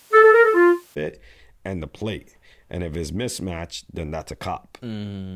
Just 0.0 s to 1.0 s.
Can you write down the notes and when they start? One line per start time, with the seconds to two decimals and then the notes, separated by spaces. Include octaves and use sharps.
0.12 A4
0.23 A4
0.33 A#4
0.44 A4
0.55 F4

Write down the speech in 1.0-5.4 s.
it and the plate. And if it's mismatched, then that's a cop.